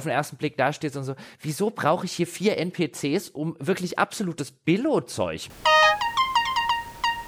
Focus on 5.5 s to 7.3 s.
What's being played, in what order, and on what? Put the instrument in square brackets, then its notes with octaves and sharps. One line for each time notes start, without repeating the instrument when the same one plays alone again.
[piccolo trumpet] D#5 [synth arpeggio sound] A#5
[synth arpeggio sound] G#5
A#5
C6
A#5
C6
A#5
A#5
A#5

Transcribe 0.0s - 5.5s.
auf den ersten Blick dastehst und so, wieso brauche ich hier vier NPCs, um wirklich absolutes Billo-Zeug